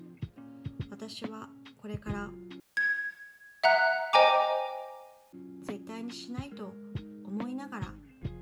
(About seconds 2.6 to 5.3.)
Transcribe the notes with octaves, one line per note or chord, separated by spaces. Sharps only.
G#6
E5 F#5 A#5 F#6
C5 D#5 G5 G#5 A#5 D6